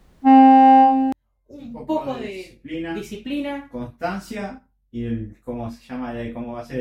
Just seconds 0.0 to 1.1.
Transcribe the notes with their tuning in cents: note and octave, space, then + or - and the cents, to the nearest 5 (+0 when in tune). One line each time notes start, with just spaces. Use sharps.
C4 +25